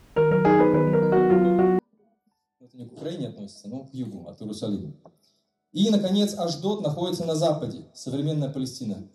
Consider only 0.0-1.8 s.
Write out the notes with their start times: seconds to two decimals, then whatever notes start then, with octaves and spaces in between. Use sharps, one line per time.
0.16 D#3 A#4
0.31 F#3 A#4
0.45 D#4 G#4
0.59 B3 B4
0.74 D#3 B4
0.87 F#3
0.93 A#4
1.03 D#4
1.12 B3 F#4
1.30 F#3 F4
1.45 B3
1.59 F#3 F#4